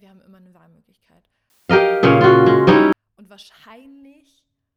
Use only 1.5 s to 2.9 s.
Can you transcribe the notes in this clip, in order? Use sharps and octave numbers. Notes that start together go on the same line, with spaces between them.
G4 A#4 D#5 F5
A#2 C#3 C#4 F5
F4 F#4
G#3
G3 C#4 D#4 E4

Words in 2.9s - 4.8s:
Und wahrscheinlich